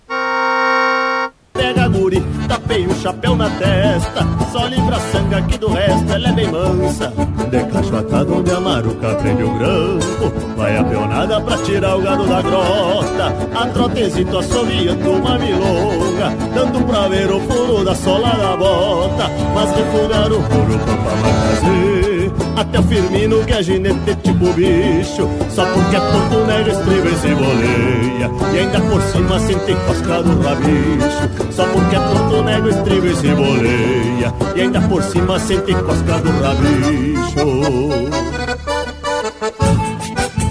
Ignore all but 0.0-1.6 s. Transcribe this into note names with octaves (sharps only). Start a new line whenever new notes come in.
C4 A#4 A#5 C#6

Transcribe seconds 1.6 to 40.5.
Pega a guri, tapei o chapéu na testa. Só livra a sangue aqui do resto, ela é bem mansa. De cacho atado onde amaruca prende o grampo. Vai a peonada pra tirar o gado da grota. A trotezito assoviando uma milonga. Dando pra ver o furo da sola da bota. Mas refugar o furo pra fazer. Até o Firmino que é ginete tipo bicho Só porque é tonto nega estriba e se boleia E ainda por cima sente cosca do rabicho Só porque é tonto nega estriba e se boleia E ainda por cima sente cosca do rabicho.